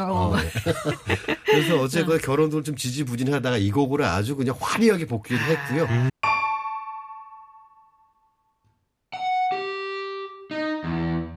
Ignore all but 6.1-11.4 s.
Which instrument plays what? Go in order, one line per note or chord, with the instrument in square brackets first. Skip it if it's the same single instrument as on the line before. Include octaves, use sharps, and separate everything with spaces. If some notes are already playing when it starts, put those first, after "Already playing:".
[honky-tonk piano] A5 C#6 D7
[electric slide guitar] F#5
G4
D#4
E2